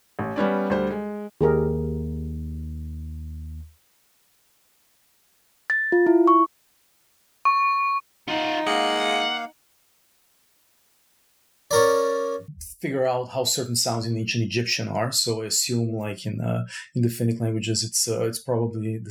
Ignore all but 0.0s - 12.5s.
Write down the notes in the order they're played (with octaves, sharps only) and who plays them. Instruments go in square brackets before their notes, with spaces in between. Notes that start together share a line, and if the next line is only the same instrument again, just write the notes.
[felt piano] A1
G3 B3 C#4 D5
D2 G3 C5
G#3
[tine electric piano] D#2 [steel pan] G4 G#4 A#4
[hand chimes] A6
F4
E4
C#6
[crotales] C#6
[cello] D#4 [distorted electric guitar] F4 F#5
[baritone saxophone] G#3 [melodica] A#3 F5 [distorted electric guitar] F#5
[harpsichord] C#4 A#4 D5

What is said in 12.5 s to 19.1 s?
figure out how certain sounds in ancient Egyptian are. So I assume like in uh, in the Finnic languages, it's uh, it's probably the